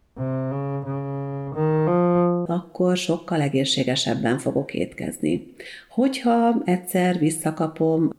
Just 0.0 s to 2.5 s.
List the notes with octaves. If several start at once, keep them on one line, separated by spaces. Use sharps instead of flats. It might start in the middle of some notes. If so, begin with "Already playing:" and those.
C3
C#3
C#3
D#3
F3